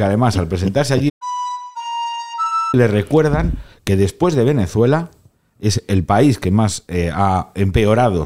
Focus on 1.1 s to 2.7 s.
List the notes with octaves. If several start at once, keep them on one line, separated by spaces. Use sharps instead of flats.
B5
A#5
E6